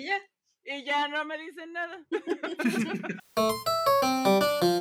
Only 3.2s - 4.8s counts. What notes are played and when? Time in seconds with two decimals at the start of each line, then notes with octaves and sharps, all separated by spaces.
3.37 A3
3.50 C6
3.66 E5
3.87 C#5
4.02 C4
4.25 G3
4.41 D4
4.62 F3